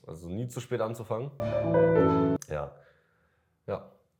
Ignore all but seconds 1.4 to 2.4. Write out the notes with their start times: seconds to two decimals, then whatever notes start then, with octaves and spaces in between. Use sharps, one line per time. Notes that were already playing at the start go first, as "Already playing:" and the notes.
Already playing: D2 A2 D5
1.53 D5
1.64 E3
1.74 B4
1.95 F#2 A4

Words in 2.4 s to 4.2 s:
Ja. Ja,